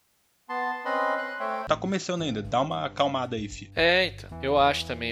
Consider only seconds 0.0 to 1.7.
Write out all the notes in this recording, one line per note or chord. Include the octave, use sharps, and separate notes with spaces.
B3 A5 C6
C4 C#4 B4 D#5 B5 C6
F#6
A3 C5 C#5 E5 G5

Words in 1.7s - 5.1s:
tá começando ainda, dá uma acalmada aí, filho. É, então. Eu acho também.